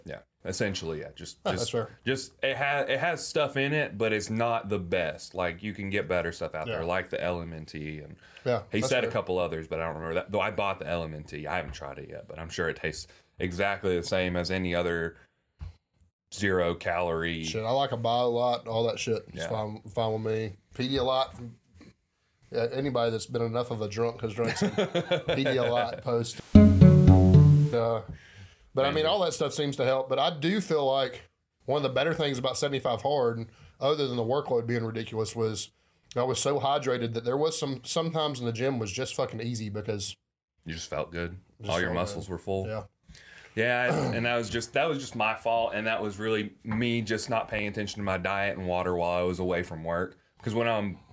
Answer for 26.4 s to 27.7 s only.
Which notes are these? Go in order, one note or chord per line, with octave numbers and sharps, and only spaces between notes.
F#2 G#3
D3 F#3
F#2
D3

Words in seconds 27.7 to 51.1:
Uh, but I mean, all that stuff seems to help. But I do feel like one of the better things about 75 hard, other than the workload being ridiculous, was I was so hydrated that there was some sometimes in the gym was just fucking easy because You just felt good. All your muscles were full. yeah, Yeah, and that was just that was just my fault, and that was really me just not paying attention to my diet and water while I was away from work. Because when I'm